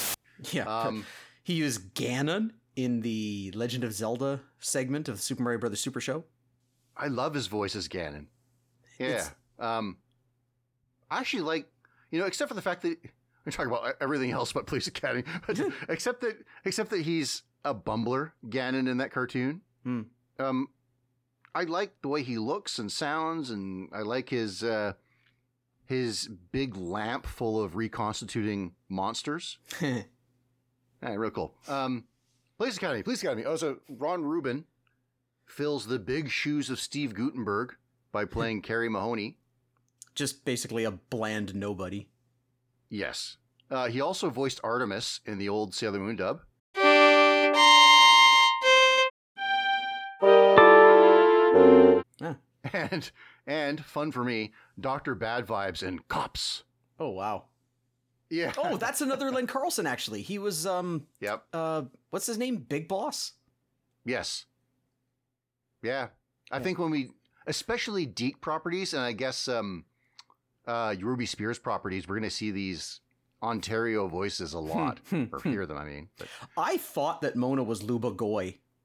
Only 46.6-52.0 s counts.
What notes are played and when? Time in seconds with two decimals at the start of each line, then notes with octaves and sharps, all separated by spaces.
46.77 D4 G4
47.55 A#5 C6
48.63 C5
49.40 G5
50.22 G3 G4 A#4 D#5
50.58 E4 F4 A4 D6
51.54 F#2 C4 F4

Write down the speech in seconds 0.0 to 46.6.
Yeah. Um, he used Ganon in the Legend of Zelda segment of the Super Mario Brothers Super Show. I love his voice as Ganon. Yeah. Um, I actually like, you know, except for the fact that we're talking about everything else but Police Academy, but except that, except that he's a bumbler, Ganon in that cartoon. Um, I like the way he looks and sounds, and I like his uh, his big lamp full of reconstituting monsters. Yeah, real cool. Um, Police Academy, Police Academy. Oh, so Ron Rubin fills the big shoes of Steve Guttenberg by playing Carey Mahoney. Just basically a bland nobody. Yes. Uh, he also voiced Artemis in the old Sailor Moon dub.